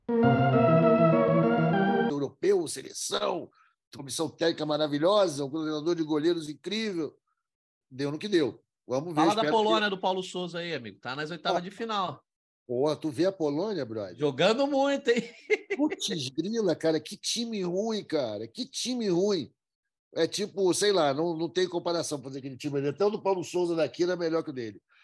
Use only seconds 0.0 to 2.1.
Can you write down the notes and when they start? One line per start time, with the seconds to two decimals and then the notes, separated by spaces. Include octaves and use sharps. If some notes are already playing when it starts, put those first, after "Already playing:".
0.09 A#3
0.23 C3 F5
0.38 C3
0.53 A#3 E5
0.68 E3
0.83 A#3 E5
0.98 E3
1.12 A#3 C#5
1.28 E3
1.43 A#3 F5
1.58 E3
1.73 G3 G5
1.87 A#3